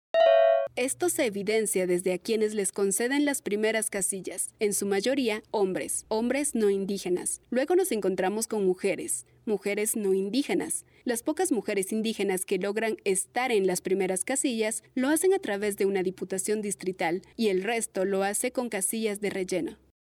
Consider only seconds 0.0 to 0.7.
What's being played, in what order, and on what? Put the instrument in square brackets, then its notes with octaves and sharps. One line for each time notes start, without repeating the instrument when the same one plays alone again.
[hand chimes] E5
F5
C#5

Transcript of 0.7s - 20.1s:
Esto se evidencia desde a quienes les conceden las primeras casillas, en su mayoría hombres, hombres no indígenas. Luego nos encontramos con mujeres, mujeres no indígenas. Las pocas mujeres indígenas que logran estar en las primeras casillas lo hacen a través de una diputación distrital y el resto lo hace con casillas de relleno.